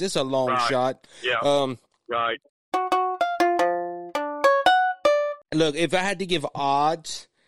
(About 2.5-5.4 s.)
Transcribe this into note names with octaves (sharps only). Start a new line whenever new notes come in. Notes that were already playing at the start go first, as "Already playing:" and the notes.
F#4
F#4
F5
F4
F3
D4
C#5
F#5
D5